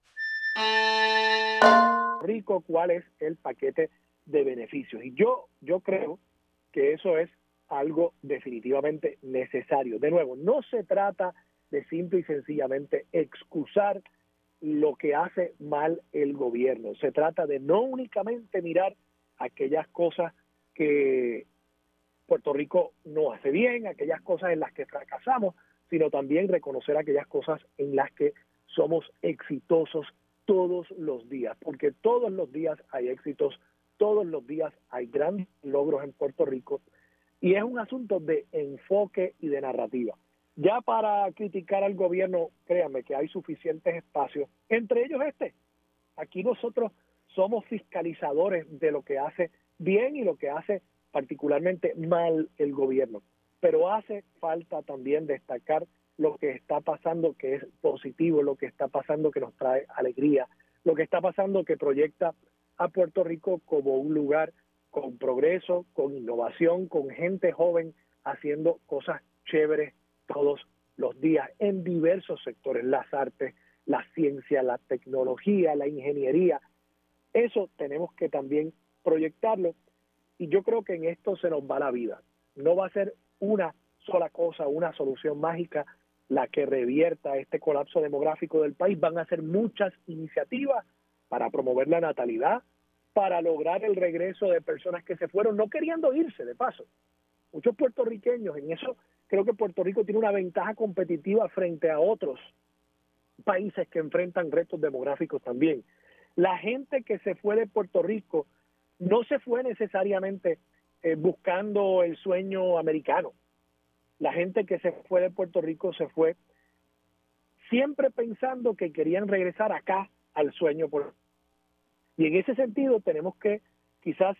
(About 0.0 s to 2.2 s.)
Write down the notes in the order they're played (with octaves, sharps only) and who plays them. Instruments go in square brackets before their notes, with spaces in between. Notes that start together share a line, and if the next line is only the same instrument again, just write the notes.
[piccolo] A6
[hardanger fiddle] A3
[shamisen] A#3 E5 F5 [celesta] C6 F#6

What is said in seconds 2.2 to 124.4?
Rico, cuál es el paquete de beneficios. Y yo, yo creo que eso es algo definitivamente necesario. De nuevo, no se trata de simple y sencillamente excusar lo que hace mal el gobierno. Se trata de no únicamente mirar aquellas cosas que Puerto Rico no hace bien, aquellas cosas en las que fracasamos, sino también reconocer aquellas cosas en las que somos exitosos todos los días, porque todos los días hay éxitos, todos los días hay grandes logros en Puerto Rico y es un asunto de enfoque y de narrativa. Ya para criticar al gobierno, créanme que hay suficientes espacios, entre ellos este. Aquí nosotros somos fiscalizadores de lo que hace bien y lo que hace particularmente mal el gobierno. Pero hace falta también destacar lo que está pasando que es positivo, lo que está pasando que nos trae alegría, lo que está pasando que proyecta a Puerto Rico como un lugar con progreso, con innovación, con gente joven haciendo cosas chéveres todos los días en diversos sectores, las artes, la ciencia, la tecnología, la ingeniería. Eso tenemos que también proyectarlo y yo creo que en esto se nos va la vida. No va a ser una sola cosa, una solución mágica la que revierta este colapso demográfico del país. Van a ser muchas iniciativas para promover la natalidad, para lograr el regreso de personas que se fueron no queriendo irse, de paso. Muchos puertorriqueños, en eso creo que Puerto Rico tiene una ventaja competitiva frente a otros países que enfrentan retos demográficos también. La gente que se fue de Puerto Rico no se fue necesariamente eh, buscando el sueño americano la gente que se fue de Puerto Rico se fue siempre pensando que querían regresar acá al sueño. Por... Y en ese sentido tenemos que quizás